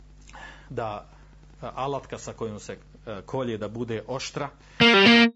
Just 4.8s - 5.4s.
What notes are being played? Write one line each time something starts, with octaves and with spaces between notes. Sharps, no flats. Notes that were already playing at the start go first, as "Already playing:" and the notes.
A#3
G3
A#3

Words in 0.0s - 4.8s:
da alatka sa kojom se kolje da bude oštra